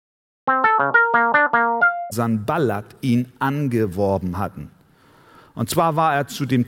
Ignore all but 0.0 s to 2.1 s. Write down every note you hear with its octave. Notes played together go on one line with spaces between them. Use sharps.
C4
A4
C#3
A#4
A#3
D4
A#3
F5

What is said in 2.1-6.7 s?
Sanballat ihn angeworben hatten. Und zwar war er zu dem